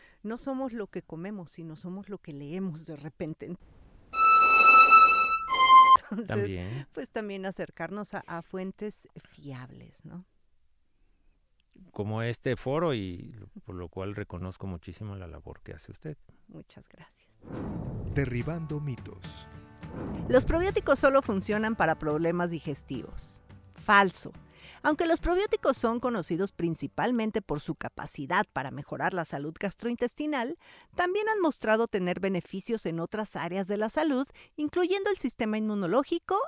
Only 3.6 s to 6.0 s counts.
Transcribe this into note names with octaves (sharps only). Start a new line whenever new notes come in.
E6
C6